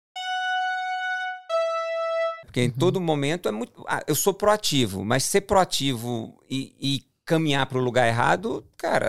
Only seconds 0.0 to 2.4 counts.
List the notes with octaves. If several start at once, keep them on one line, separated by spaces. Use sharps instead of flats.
F#5
E5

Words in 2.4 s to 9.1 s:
Porque em todo momento é muito. ah, eu sou proativo, mas ser proativo e, e caminhar para o lugar errado, cara,